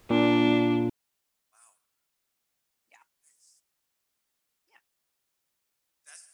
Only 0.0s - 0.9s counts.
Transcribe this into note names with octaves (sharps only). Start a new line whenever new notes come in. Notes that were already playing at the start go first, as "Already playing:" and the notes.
A#2 D4